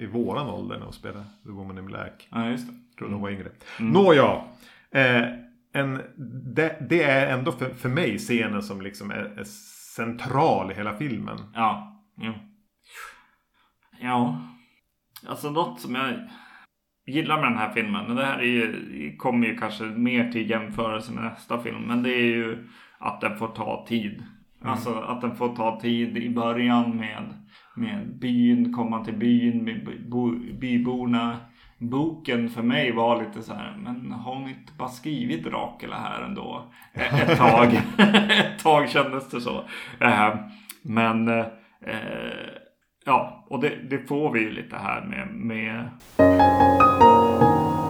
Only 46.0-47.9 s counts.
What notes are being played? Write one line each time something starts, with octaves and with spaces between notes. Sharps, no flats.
F#2 D#5
G#5
F#2 G#5
D#6
A#3 A#5
D#3 G#5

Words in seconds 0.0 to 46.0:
våran ålder när hon spelade The Woman in Black. Ja, just det. Jag trodde hon var yngre. Nåja. Eh, en, det, det är ändå för, för mig scenen som liksom är, är central i hela filmen. Ja. Jo. Ja. Alltså något som jag gillar med den här filmen. Men det här är ju, kommer ju kanske mer till jämförelse med nästa film. Men det är ju att den får ta tid. Alltså att den får ta tid i början med, med byn, komma till byn, med bo, byborna. Boken för mig var lite så här, men har hon inte bara skrivit Dracula här ändå? Ett tag. ett tag kändes det så. Eh, Men eh, ja, och det, det får vi ju lite här med, med